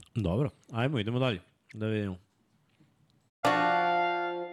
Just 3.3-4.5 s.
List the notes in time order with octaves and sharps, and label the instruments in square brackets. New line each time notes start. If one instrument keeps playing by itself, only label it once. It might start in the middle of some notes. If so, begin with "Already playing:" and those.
[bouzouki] F3 [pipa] D4 F#4 [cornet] F5